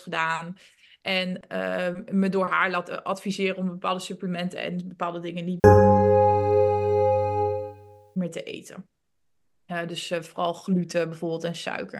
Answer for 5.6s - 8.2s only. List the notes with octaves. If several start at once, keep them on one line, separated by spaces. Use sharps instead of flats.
G2 G#4 C5 G#5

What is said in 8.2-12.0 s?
meer te eten. Uh, dus uh, vooral gluten bijvoorbeeld en suiker